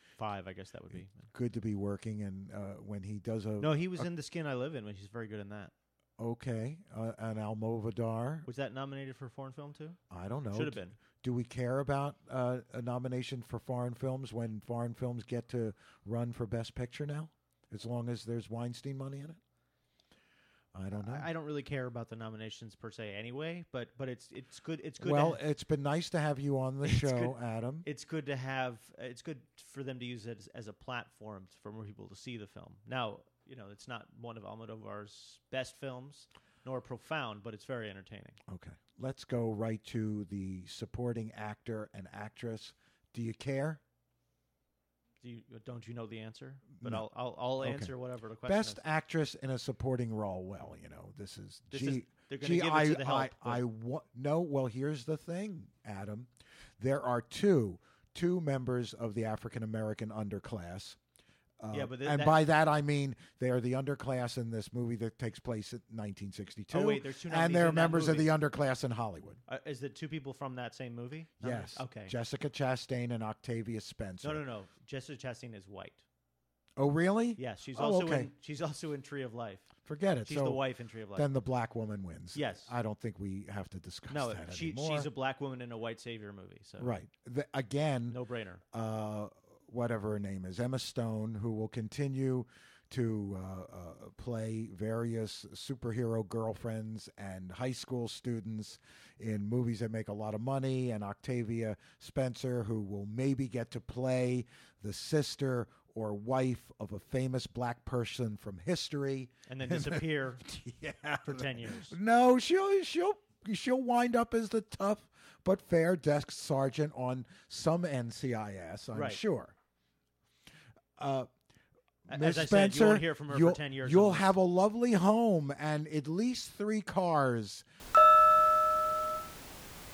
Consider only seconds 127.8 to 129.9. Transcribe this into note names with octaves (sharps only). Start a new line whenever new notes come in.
D#5 E6